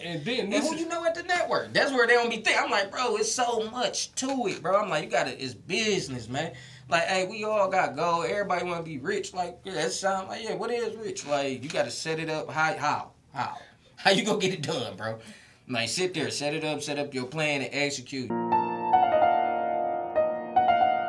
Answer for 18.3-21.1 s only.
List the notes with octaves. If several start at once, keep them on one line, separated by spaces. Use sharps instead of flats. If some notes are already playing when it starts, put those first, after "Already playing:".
Already playing: A#2 F3 A#3 A#5
A5
F#5
F5
D#5
F5
D#5
F#5
F5
F#5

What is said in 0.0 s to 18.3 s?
and then And who is, you know at the network? That's where they don't be thinking. I'm like, bro, it's so much to it, bro. I'm like, you gotta, it's business, man. Like, hey, we all got gold. Everybody want to be rich. Like, yeah, that sound like, yeah, what is rich? Like, you gotta set it up. How? How? How? How you gonna get it done, bro? Like, sit there, set it up, set up your plan, and execute.